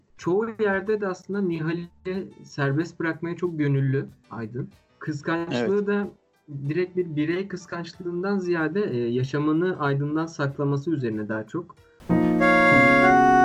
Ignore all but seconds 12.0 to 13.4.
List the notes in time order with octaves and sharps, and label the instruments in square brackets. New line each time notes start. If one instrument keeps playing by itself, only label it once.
[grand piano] F3 A#3 D#4
[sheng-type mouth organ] C#5 F5
[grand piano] C#3 G#3 B3 F4
[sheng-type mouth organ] F#4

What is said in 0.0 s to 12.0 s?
Çoğu yerde de aslında Nihal'i serbest bırakmaya çok gönüllü Aydın. Kıskançlığı Evet. da direkt bir birey kıskançlığından ziyade e, yaşamını Aydın'dan saklaması üzerine daha çok.